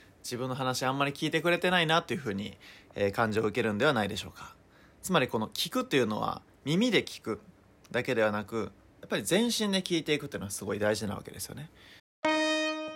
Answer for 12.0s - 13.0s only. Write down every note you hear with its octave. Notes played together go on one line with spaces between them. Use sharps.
D#4 D#5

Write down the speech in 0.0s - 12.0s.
自分の話あんまり聞いてくれてないなっていう風に、えー、感情を受けるんではないでしょうか。つまりこの聞くっていうのは、耳で聞くだけではなく、やっぱり全身で聞いていくっていうのはすごい大事なわけですよね。